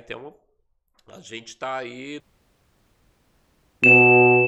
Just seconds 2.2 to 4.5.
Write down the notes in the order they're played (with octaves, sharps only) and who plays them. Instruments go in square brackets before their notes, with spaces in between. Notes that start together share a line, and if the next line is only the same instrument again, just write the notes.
[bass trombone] B2 [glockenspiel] E7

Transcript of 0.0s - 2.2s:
Então, a gente está aí